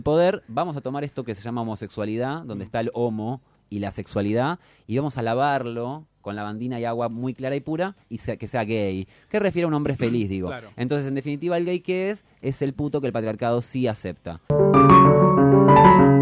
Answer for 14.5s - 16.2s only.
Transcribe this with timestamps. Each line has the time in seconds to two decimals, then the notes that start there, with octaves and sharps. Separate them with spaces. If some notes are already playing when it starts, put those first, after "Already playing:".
Already playing: D3
14.59 G3
14.74 C#3 D6
14.90 F#3 C#6
15.05 D3
15.21 F#3
15.37 C#3
15.52 G3
15.68 D3 B5
15.76 A5
15.84 F#3 B5
15.99 C#3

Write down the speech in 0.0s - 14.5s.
poder. Vamos a tomar esto que se llama homosexualidad, donde está el homo y la sexualidad, y vamos a lavarlo con lavandina y agua muy clara y pura y sea- que sea gay. Que refiere a un hombre feliz, digo. Claro. Entonces, en definitiva, el gay que es, es el puto que el patriarcado sí acepta.